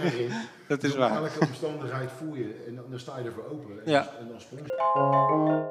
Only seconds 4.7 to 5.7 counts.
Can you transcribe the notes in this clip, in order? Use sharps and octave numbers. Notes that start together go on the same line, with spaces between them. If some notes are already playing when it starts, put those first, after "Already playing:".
Already playing: C5
E5 G#5 C6
C#3 C5
E5 G#5 C6
D#3 G#4
C5 E5